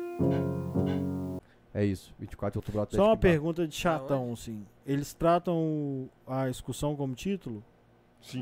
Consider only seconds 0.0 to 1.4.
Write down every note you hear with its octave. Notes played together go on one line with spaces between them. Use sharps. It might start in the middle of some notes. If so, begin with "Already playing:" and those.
Already playing: F4
F#2 C#3 F3
F#2 C#3 F#3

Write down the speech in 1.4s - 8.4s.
É isso, 24 de outubro o Atlético. Só uma embarca. pergunta de chatão, assim. Eles tratam a excursão como título? Sim.